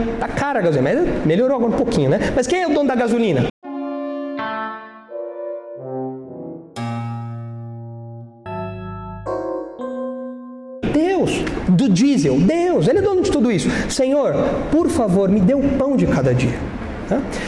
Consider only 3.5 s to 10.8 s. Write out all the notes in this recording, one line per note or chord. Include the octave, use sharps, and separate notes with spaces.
C#4 F4 D5
A3
F4 A#4 B4 C#5 D5
C3
C#2 F#2 B2 D#3 E3
A#2
G#1 F#3 E5 A5 E6 G#6
D#4 E4 F#4 A#4 C5 C#5
B3 C5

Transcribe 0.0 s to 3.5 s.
da cara a gasolina, mas melhorou agora um pouquinho, né? Mas quem é o dono da gasolina?